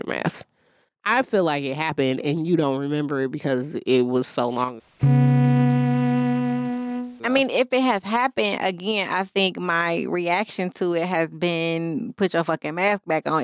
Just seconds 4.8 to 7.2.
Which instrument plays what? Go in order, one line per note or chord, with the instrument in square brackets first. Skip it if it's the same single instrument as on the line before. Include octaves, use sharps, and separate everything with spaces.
[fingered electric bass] C#3 [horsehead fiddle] B3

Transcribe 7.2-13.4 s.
ago. I mean, if it has happened again, I think my reaction to it has been put your fucking mask back on.